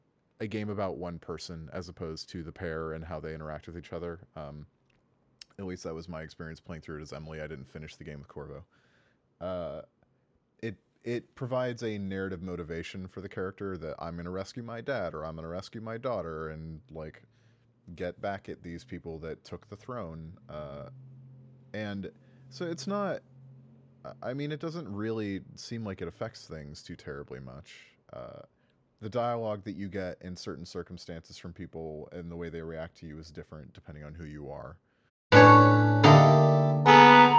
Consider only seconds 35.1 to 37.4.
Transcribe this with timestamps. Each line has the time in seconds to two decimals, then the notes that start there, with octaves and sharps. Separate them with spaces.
35.32 A2 C#4 D4 B4 C#5
36.04 D3 A#3 D#4 E4 G4 A4
36.86 B3 G#4 A4 A#5